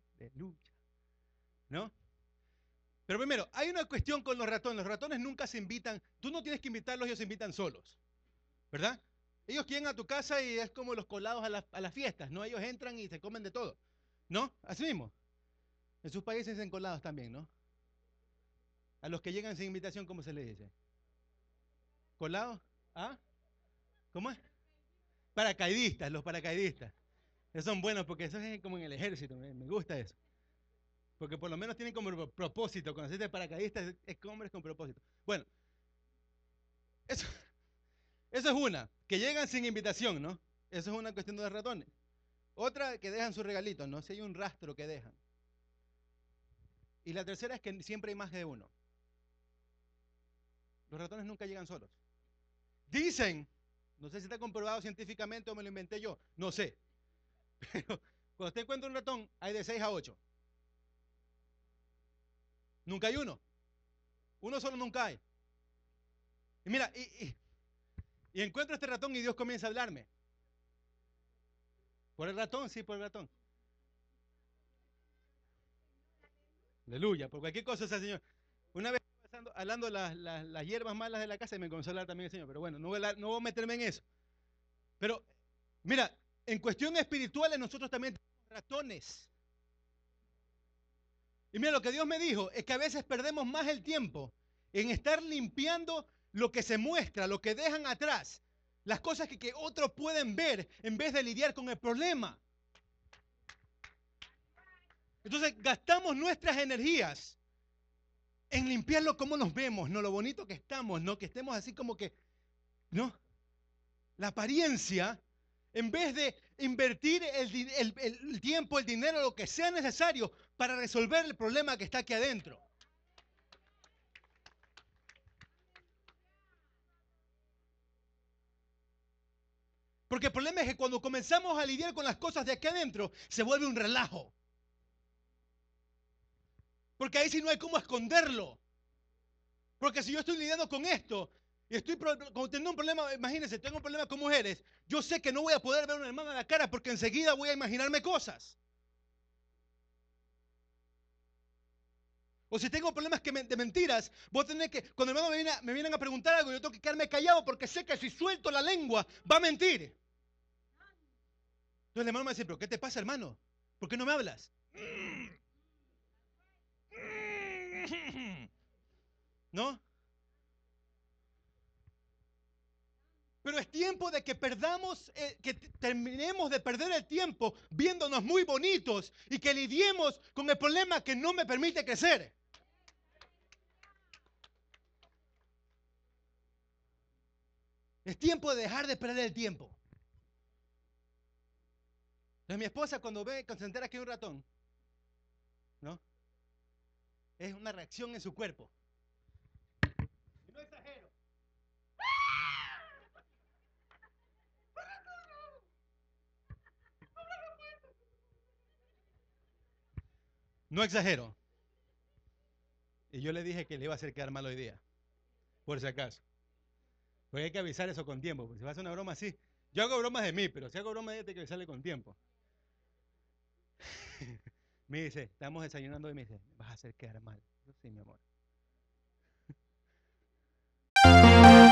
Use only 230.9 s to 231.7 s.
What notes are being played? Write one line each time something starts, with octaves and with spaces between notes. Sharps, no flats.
G5
F2 F5
A#3
F3 G5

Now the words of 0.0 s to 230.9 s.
lucha. ¿No? Pero primero, hay una cuestión con los ratones. Los ratones nunca se invitan. Tú no tienes que invitarlos, ellos se invitan solos. ¿Verdad? Ellos quieren a tu casa y es como los colados a, a las fiestas, ¿no? Ellos entran y se comen de todo, ¿no? Así mismo. En sus países dicen colados también, ¿no? A los que llegan sin invitación, ¿cómo se les dice? ¿Colados? ¿Ah? ¿Cómo es? Paracaidistas, los paracaidistas. Esos son buenos porque eso es como en el ejército, me, gusta eso. Porque por lo menos tienen como propósito. Dice paracaidistas es hombres con propósito. Bueno, eso, eso es una, que llegan sin invitación, ¿no? Eso es una cuestión de ratones. Otra, que dejan sus regalitos, ¿no? Si hay un rastro que dejan. Y la tercera es que siempre hay más de uno. Los ratones nunca llegan solos. Dicen, no sé si está comprobado científicamente o me lo inventé yo, no sé. Pero cuando usted encuentra un ratón, hay de 6 a 8. Nunca hay uno. Uno solo nunca hay. Y mira, y, encuentro este ratón y Dios comienza a hablarme. ¿Por el ratón? Sí, por el ratón. Aleluya, por cualquier cosa Señor. Una vez hablando las, las, hierbas malas de la casa y me comenzó hablar también el Señor, pero bueno, no voy, a, no voy a meterme en eso. Pero, mira, en cuestiones espirituales nosotros también tenemos ratones. Y mira, lo que Dios me dijo es que a veces perdemos más el tiempo en estar limpiando lo que se muestra, lo que dejan atrás, las cosas que, que otros pueden ver en vez de lidiar con el problema. Entonces gastamos nuestras energías en limpiarlo como nos vemos, no lo bonito que estamos, no que estemos así como que, no, la apariencia, en vez de invertir el, el tiempo, el dinero, lo que sea necesario para resolver el problema que está aquí adentro. Porque el problema es que cuando comenzamos a lidiar con las cosas de aquí adentro, se vuelve un relajo. Porque ahí sí no hay cómo esconderlo. Porque si yo estoy lidiando con esto y estoy teniendo un problema, imagínense, tengo un problema con mujeres, yo sé que no voy a poder ver a una hermana a la cara porque enseguida voy a imaginarme cosas. O si tengo problemas de mentiras, voy a tener que, cuando hermano me, me vienen a preguntar algo, yo tengo que quedarme callado porque sé que si suelto la lengua va a mentir. Entonces el hermano me dice, pero ¿qué te pasa, hermano? ¿Por qué no me hablas? ¿No? Pero es tiempo de que perdamos, eh, que terminemos de perder el tiempo viéndonos muy bonitos y que lidiemos con el problema que no me permite crecer. Es tiempo de dejar de perder el tiempo. Entonces mi esposa cuando ve, cuando se entera que hay un ratón. Es una reacción en su cuerpo. Y no exagero. No exagero. Y yo le dije que le iba a hacer quedar mal hoy día. Por si acaso. Porque hay que avisar eso con tiempo. Porque si va a una broma así. Yo hago bromas de mí, pero si hago bromas de ella, hay que avisarle con tiempo. Me dice, estamos desayunando y me dice, vas a hacer quedar mal. Sí, mi amor.